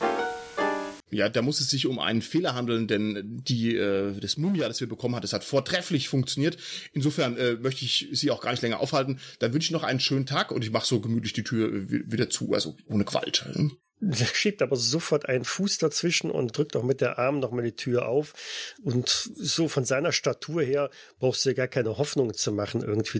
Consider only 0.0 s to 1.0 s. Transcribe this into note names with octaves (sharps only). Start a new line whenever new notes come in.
A3 A#3 C#4 F4 G4 A4
A#4 F#5
G3 D4 D#4 G#4 D5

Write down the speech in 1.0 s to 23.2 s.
Ja, da muss es sich um einen Fehler handeln, denn die äh, das Mumia, das wir bekommen hat, das hat vortrefflich funktioniert. Insofern äh, möchte ich Sie auch gar nicht länger aufhalten. Dann wünsche ich noch einen schönen Tag und ich mache so gemütlich die Tür äh, wi- wieder zu, also ohne Gewalt. hm? Der schiebt aber sofort einen Fuß dazwischen und drückt auch mit der Arm nochmal die Tür auf. Und so von seiner Statur her brauchst du dir gar keine Hoffnung zu machen, irgendwie